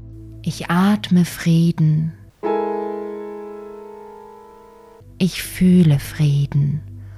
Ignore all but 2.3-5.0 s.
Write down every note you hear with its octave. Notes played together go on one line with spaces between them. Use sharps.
G#3 E4 A4 A#4 G#5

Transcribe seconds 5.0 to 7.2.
ich fühle Frieden